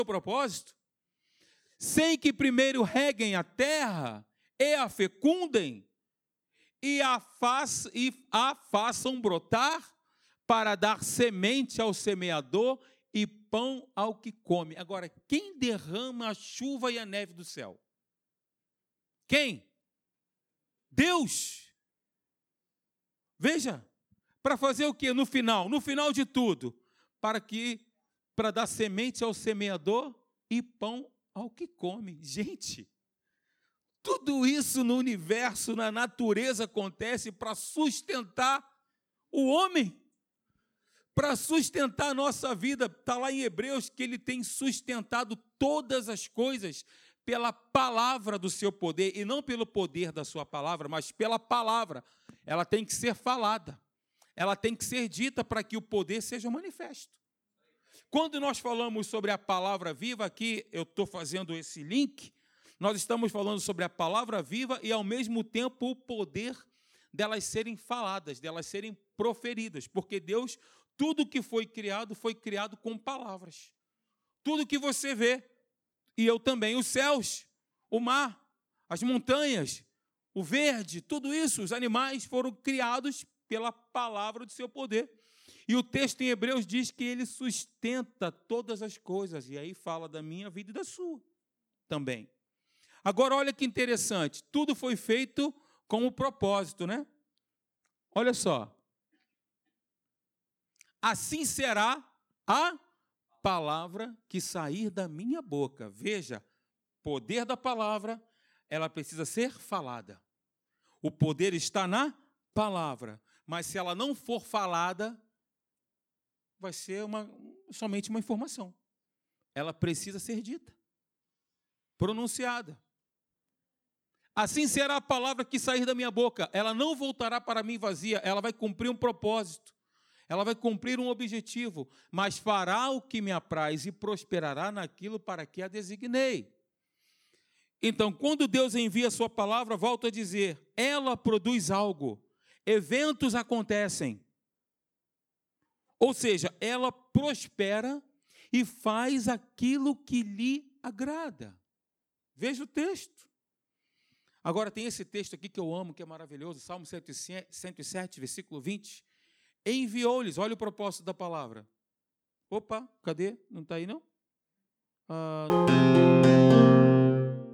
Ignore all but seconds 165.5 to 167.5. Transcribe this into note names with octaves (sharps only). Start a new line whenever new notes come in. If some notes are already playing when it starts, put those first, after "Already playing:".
Already playing: F3 G#4
C3
F3
C3
A#3